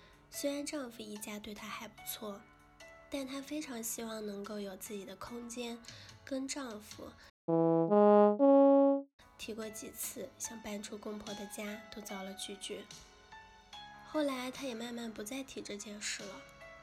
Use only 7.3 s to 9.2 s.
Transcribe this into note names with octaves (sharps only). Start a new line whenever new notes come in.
E3
G#3
C#4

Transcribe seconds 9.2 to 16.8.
提过几次想搬出公婆的家，都遭了拒绝。后来她也慢慢不再提这件事了，